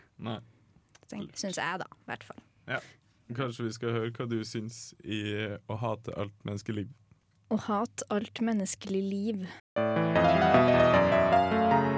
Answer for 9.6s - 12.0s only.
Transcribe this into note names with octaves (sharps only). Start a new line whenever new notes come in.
A2 D5
E3
F2 D#5
F5
E5
G3
F#5
B2 E5
D#5
E2
D#5
F#2 D5
F#2 E5
F#2 F5
A3
C#3 A#5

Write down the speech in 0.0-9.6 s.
Nei. syns jeg, da. I hvert fall. Ja. Kanskje vi skal høre hva du syns i å hate alt menneskeliv. Å hate alt menneskelig liv